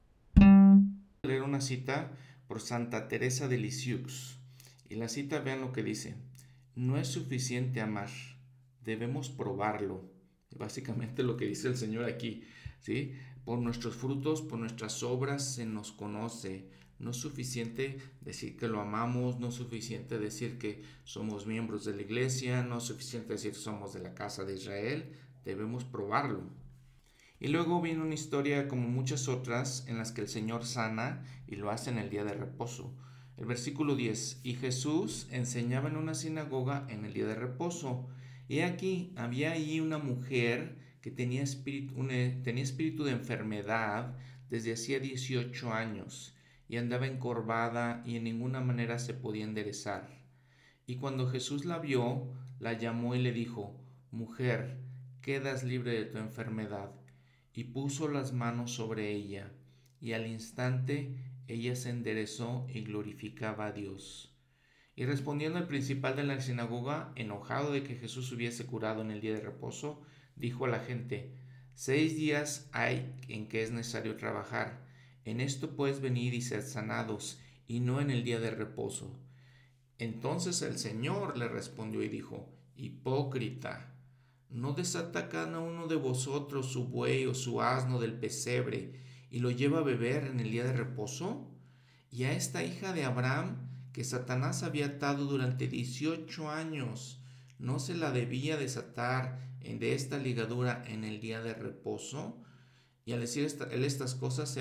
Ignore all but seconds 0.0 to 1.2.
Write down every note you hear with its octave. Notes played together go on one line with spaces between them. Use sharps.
G#3
G3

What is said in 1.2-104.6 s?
leer una cita por Santa Teresa de Lisieux. Y la cita, vean lo que dice. No es suficiente amar, debemos probarlo. Básicamente lo que dice el Señor aquí, ¿sí? Por nuestros frutos, por nuestras obras se nos conoce. No es suficiente decir que lo amamos, no es suficiente decir que somos miembros de la iglesia, no es suficiente decir que somos de la casa de Israel, debemos probarlo. Y luego viene una historia como muchas otras en las que el Señor sana y lo hace en el día de reposo. El versículo 10, y Jesús enseñaba en una sinagoga en el día de reposo. Y aquí había allí una mujer que tenía espíritu, tenía espíritu de enfermedad desde hacía 18 años y andaba encorvada y en ninguna manera se podía enderezar. Y cuando Jesús la vio, la llamó y le dijo, Mujer, quedas libre de tu enfermedad. Y puso las manos sobre ella, y al instante ella se enderezó y glorificaba a Dios. Y respondiendo al principal de la sinagoga, enojado de que Jesús hubiese curado en el día de reposo, dijo a la gente, Seis días hay en que es necesario trabajar, en esto puedes venir y ser sanados, y no en el día de reposo. Entonces el Señor le respondió y dijo, Hipócrita, ¿no desata cada uno de vosotros su buey o su asno del pesebre y lo lleva a beber en el día de reposo? Y a esta hija de Abraham, que Satanás había atado durante dieciocho años, ¿no se la debía desatar de esta ligadura en el día de reposo? Y al decir él estas cosas se